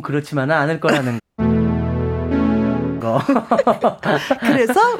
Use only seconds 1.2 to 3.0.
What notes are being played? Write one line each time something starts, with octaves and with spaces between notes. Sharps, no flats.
E2 B2 A3
A3 C#4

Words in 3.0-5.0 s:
거. 그래서